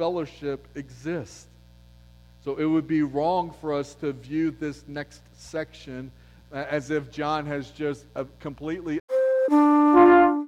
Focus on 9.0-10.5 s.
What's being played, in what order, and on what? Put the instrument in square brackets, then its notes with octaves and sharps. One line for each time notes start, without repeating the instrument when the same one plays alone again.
[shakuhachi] C5
D4
[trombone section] F4